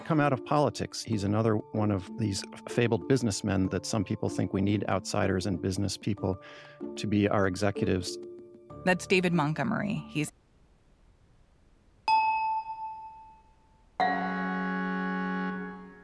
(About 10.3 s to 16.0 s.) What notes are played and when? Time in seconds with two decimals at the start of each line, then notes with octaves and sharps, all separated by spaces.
12.08 A5
14.00 F#3 C#4 G#4 F5 F#5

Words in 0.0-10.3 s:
come out of politics. He's another one of these fabled businessmen that some people think we need outsiders and business people to be our executives. That's David Montgomery. He's